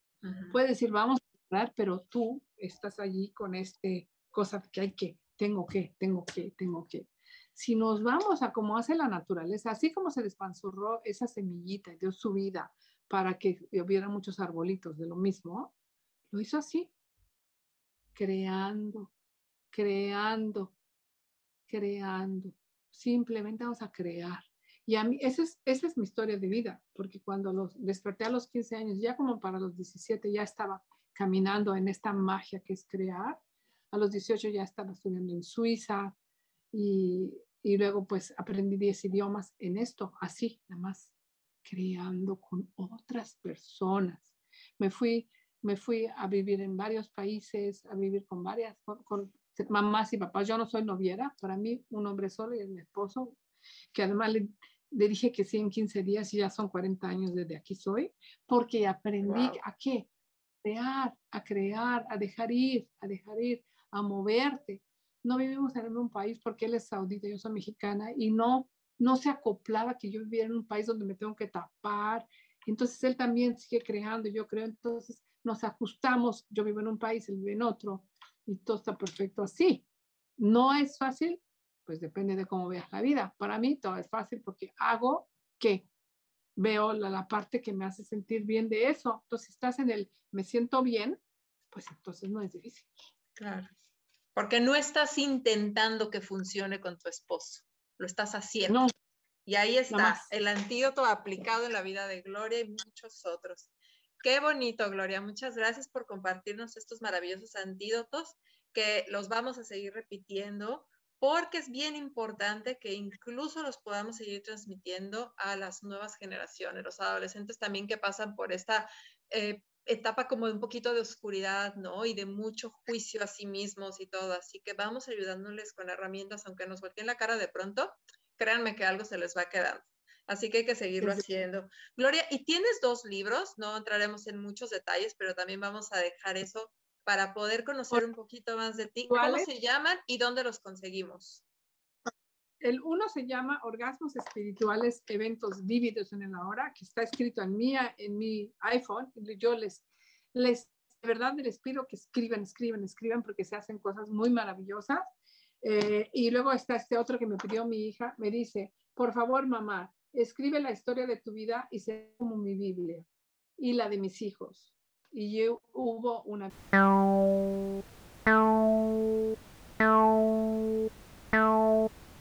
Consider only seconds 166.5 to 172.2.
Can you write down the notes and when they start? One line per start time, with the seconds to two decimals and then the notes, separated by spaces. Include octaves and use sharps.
166.73 G3
168.27 A3
169.80 A3
171.33 A3